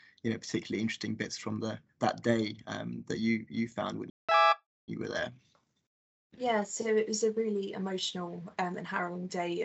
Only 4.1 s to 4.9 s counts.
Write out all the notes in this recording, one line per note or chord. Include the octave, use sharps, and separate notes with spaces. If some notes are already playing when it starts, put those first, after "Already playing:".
E5 G#5 D6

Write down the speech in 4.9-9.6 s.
you were there? Yeah, so it was a really emotional um, and harrowing day.